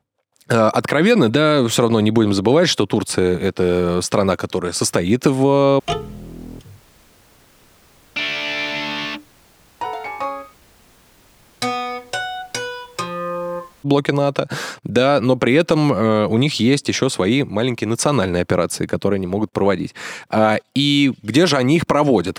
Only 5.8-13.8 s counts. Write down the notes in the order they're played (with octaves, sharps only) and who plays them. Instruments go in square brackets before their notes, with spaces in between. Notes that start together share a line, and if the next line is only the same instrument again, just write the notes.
[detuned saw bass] E1 [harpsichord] F4 G#4 A4
[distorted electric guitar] A3 D4
[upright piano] A4 F#5 A#5 [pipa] B4
[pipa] F5
[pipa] D3 G3 [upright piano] G#5 C#7
[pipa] C#4 G#4 [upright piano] D#6
[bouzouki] B3
F#5
B4
F3